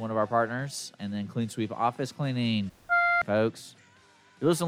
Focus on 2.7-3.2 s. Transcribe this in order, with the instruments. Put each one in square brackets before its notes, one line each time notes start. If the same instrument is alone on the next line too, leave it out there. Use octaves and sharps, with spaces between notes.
[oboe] F5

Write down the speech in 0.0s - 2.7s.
one of our partners. And then Clean Sweep Office Cleaning,